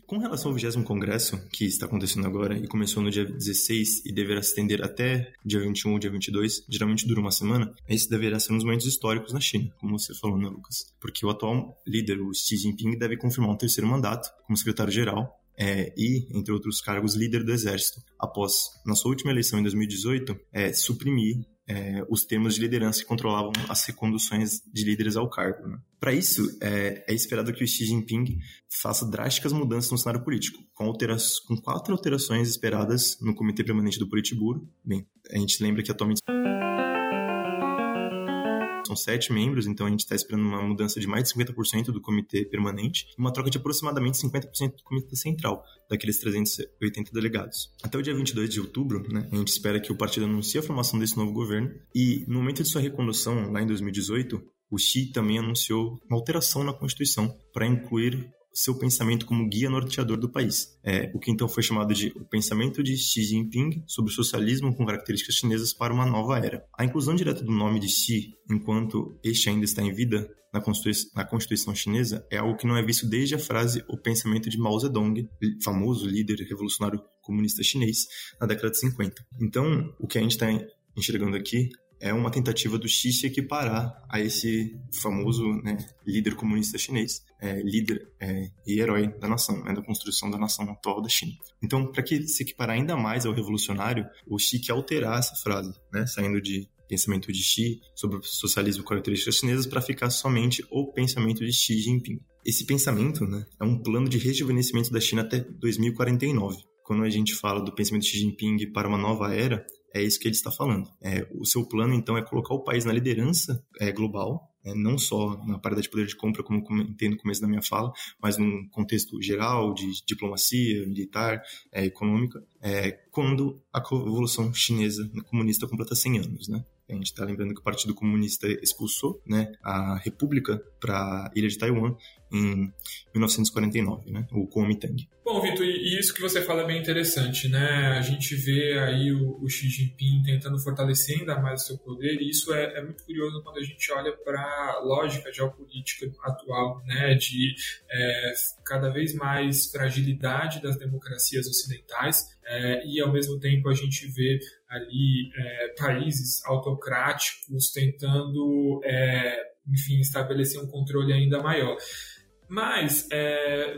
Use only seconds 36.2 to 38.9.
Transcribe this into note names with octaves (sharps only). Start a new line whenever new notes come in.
B3
G3
F4
C4
A4
G3
F4
F#3
C#4
A#3
F#3
F#3
C#4
A3
F#4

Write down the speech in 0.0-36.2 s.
com relação ao 20 Congresso, que está acontecendo agora e começou no dia 16 e deverá se estender até dia 21 ou dia 22, geralmente dura uma semana, esse deverá ser um dos momentos históricos na China, como você falou, né, Lucas? Porque o atual líder, o Xi Jinping, deve confirmar um terceiro mandato como secretário-geral, é, e, entre outros cargos, líder do exército, após, na sua última eleição em 2018, é, suprimir é, os termos de liderança que controlavam as reconduções de líderes ao cargo. Né? Para isso, é, é, esperado que o Xi Jinping faça drásticas mudanças no cenário político, com, com quatro alterações esperadas no Comitê Permanente do Politburo. Bem, a gente lembra que atualmente